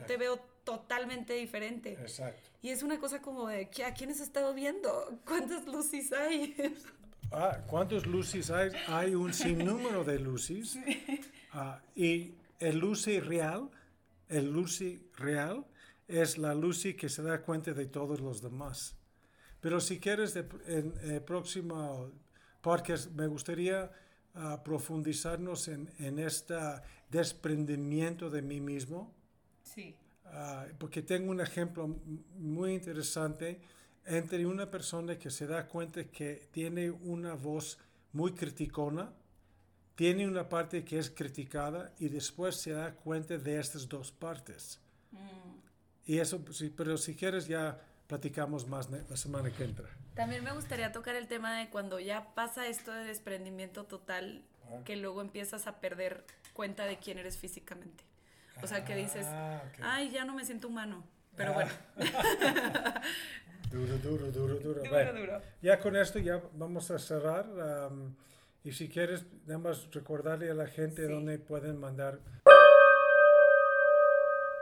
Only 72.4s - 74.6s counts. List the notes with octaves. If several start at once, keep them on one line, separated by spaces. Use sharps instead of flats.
C#5 D5 D#6 G6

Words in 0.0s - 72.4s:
te veo totalmente diferente. Exacto. Y es una cosa como de, ¿a quién has estado viendo? ¿Cuántas luces hay? Ah, ¿cuántos luces hay? Hay un sinnúmero de luces. Ah, y el luce real el Lucy real es la Lucy que se da cuenta de todos los demás. Pero si quieres, en el eh, próximo podcast me gustaría ah, profundizarnos en, en este desprendimiento de mí mismo. Sí. Ah, porque tengo un ejemplo muy interesante entre una persona que se da cuenta que tiene una voz muy criticona tiene una parte que es criticada y después se da cuenta de estas dos partes. Mm. Y eso, sí, pero si quieres ya platicamos más la semana que entra. También me gustaría tocar el tema de cuando ya pasa esto de desprendimiento total, ah. que luego empiezas a perder cuenta de quién eres físicamente. O sea, que dices, ah, ay, ya no me siento humano. Pero bueno. duro, duro, duro, duro. Duro, duro. Ya con esto ya vamos a cerrar. Y si quieres, nada recordarle a la gente dónde pueden mandar